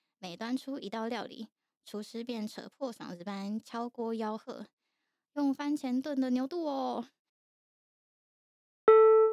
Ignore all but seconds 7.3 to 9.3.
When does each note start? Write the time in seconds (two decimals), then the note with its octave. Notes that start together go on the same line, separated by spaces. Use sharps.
8.88 A4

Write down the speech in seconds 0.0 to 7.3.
每端出一道料理。厨师便扯破嗓子般敲锅吆喝，用番茄炖的牛肚哦。